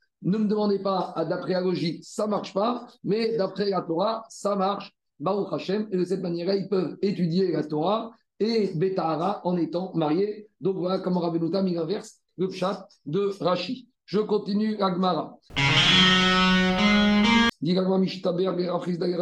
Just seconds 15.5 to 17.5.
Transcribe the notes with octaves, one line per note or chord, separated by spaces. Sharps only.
C#3
D#3
F3
F#3
G#3
A#3